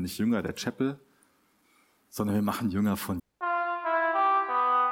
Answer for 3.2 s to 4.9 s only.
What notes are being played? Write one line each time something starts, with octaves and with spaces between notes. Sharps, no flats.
F4
E4
G4
B3